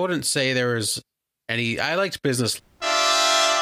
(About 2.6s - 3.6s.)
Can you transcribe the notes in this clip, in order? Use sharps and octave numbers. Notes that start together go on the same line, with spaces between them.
D4 F4 G4 D5 E5